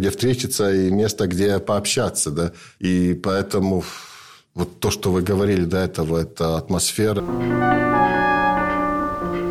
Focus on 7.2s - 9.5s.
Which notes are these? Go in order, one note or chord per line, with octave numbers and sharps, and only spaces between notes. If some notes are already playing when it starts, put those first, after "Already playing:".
Already playing: F3
B2
D4
F#5
D4
F#3 G#5
D4
F#3
D4
D4
D4
F3